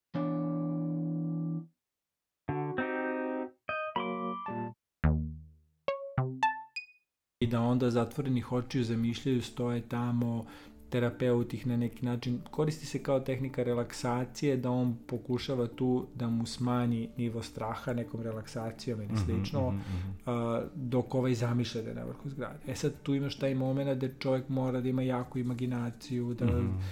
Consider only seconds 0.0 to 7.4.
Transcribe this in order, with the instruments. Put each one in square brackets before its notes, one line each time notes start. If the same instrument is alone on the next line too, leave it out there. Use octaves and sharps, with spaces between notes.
[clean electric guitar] E3 B3 D4 C#5 D5
[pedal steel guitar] D3 [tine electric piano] F#4
[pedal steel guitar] C4 D#4 G4
[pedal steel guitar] D#5 [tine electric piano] G6
[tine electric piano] F#3 A#3 [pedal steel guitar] B5 C6 D6
[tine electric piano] A#2 G3 A5
[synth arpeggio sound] D#2
C#5
C3
A5
D#7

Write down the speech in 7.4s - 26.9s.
i da onda zatvorenih očiju zamišljaju stoje tamo terapeut ih na neki način koristi se kao tehnika relaksacije da on pokušava tu da mu smanji nivo straha nekom relaksacijom ili mhm, slično mm -hmm. uh, dok ovaj zamišlja da je na vrhu zgrade. E sad tu imaš taj moment da čovjek mora da ima jaku imaginaciju, da, mm